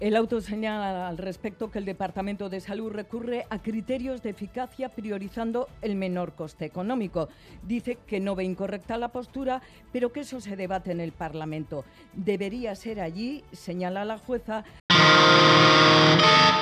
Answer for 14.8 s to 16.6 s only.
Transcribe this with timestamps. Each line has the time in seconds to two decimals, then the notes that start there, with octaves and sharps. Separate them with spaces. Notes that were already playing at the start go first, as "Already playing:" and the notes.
14.91 D#3 F3
16.20 A4 D#5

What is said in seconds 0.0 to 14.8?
El auto señala al respecto que el Departamento de Salud recurre a criterios de eficacia priorizando el menor coste económico. Dice que no ve incorrecta la postura, pero que eso se debate en el Parlamento. Debería ser allí, señala la jueza,